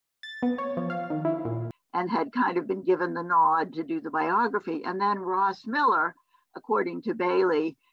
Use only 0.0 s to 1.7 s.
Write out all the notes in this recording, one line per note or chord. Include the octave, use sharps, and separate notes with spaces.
A6
B3
C#5
F3
F5
D#3
E4
A#2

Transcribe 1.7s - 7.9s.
and had kind of been given the nod to do the biography. And then Ross Miller, according to Bailey,